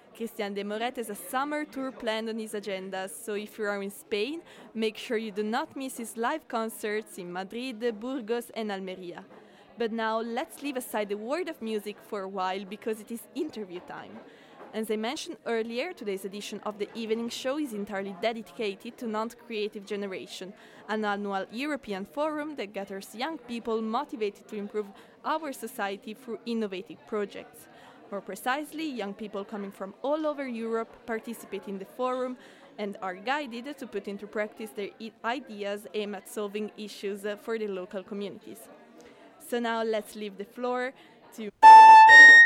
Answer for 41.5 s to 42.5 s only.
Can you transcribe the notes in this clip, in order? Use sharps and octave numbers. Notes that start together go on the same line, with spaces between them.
A5
A#6